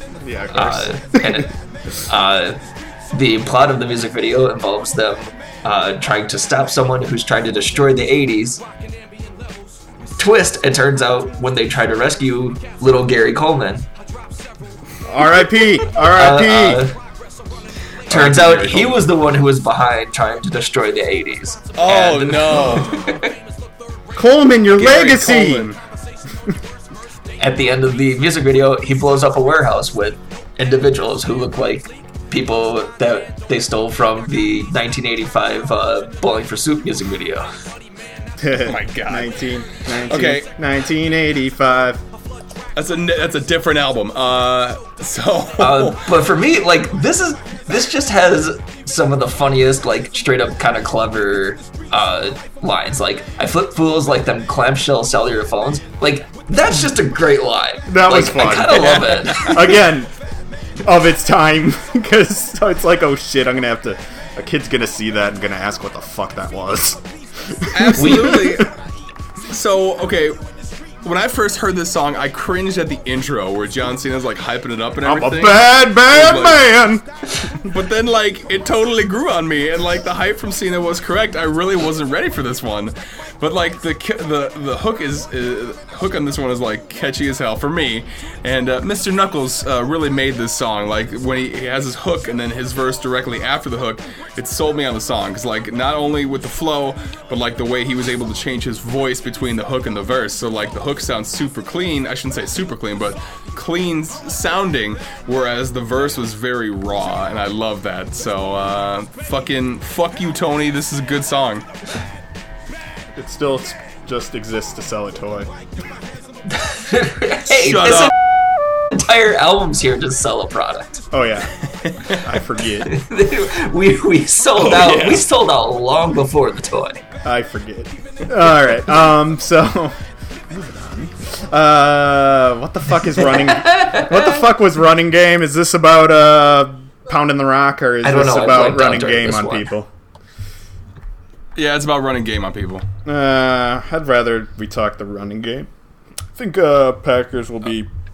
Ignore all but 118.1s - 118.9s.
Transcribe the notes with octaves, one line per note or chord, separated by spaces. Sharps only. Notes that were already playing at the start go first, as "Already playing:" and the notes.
Already playing: F#5
D5